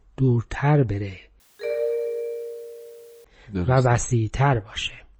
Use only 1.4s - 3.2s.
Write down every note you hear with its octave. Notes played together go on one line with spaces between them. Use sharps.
G#4 A#4 D5